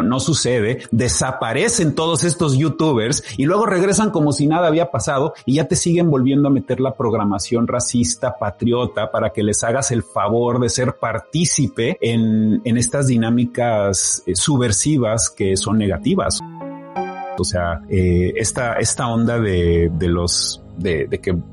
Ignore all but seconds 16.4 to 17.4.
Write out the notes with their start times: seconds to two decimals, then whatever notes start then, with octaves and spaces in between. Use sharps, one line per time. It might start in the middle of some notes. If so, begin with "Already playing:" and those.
Already playing: E3 A5
16.61 C#4
16.96 F#3 G5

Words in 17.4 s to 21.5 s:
O sea, eh, esta, esta onda de, de los, de, de que